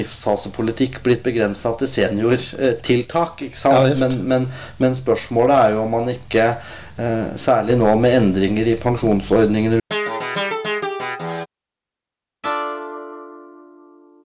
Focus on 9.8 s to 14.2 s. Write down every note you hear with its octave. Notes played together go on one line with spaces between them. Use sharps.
G#3
A2
B2
G3
A4
G#3
G4
B2
E2
D4 F4 A4 D5 E5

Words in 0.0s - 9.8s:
livsfasepolitikk blitt begrensa til seniortiltak. ikke sant? Ja, men, men, men spørsmålet er jo om man ikke særlig nå med endringer i pensjonsordningene